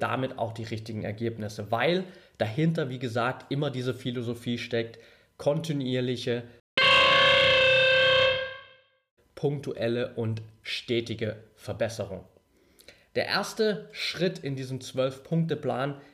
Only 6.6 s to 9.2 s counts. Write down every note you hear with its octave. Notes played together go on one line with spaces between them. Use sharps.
C5 C#5